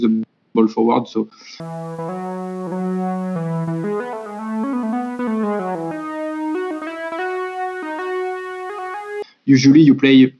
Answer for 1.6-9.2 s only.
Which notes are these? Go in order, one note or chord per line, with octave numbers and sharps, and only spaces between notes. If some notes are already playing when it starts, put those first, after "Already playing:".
Already playing: E3
E3
F#3
E3
F#3
E3
E3
G#3
B3
A3
G#3
A3
C#4
B3
A3
B3
B3
A3
G#3
F#3
E3
D#4
F#4
D#4
D#4
E4
E4
F#4
D#4
F#4
G#4
F#4
G#4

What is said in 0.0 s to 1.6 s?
the ball forward. So